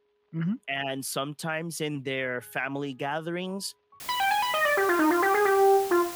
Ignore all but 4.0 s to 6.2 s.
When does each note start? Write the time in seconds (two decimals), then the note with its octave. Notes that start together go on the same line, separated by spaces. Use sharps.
4.09 B5
4.20 G5
4.31 G#5
4.42 B5
4.54 D#5
4.65 D5
4.77 G4
4.89 F4
4.99 D#4
5.11 F4
5.22 G4
5.34 G#4
5.45 G4
5.91 F4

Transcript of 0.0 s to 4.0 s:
Mhm. and sometimes in their family gatherings